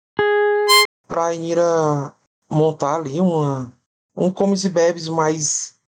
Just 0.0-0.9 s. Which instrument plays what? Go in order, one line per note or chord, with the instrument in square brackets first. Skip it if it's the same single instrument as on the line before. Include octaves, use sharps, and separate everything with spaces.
[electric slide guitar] G#4
[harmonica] C6